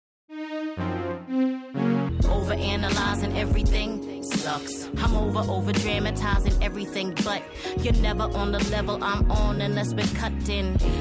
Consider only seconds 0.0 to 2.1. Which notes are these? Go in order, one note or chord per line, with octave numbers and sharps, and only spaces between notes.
D#4
F#2 F3 C4
C4
C#3 F#3 A#3 C#4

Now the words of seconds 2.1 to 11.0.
over analyzing everything sucks. I'm over over dramatizing everything, but you're never on the level I'm on unless we're cutting.